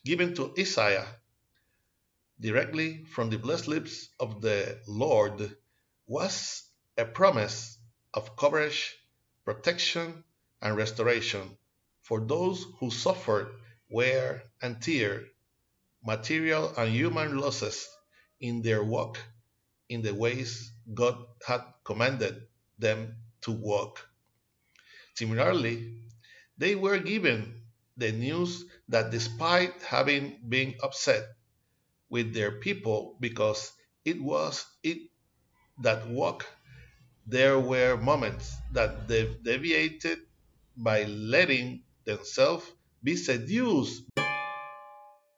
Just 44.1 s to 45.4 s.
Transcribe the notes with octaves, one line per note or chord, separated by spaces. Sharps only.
D5 G#5 C6